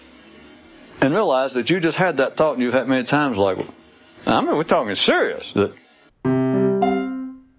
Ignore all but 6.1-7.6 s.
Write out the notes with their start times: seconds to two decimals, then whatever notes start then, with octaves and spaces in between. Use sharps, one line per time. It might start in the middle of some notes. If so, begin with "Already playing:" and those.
6.25 C3
6.54 G3
6.81 C4 F5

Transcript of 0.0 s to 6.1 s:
and realize that you just had that thought and you've had many times like, I mean, we're talking serious, that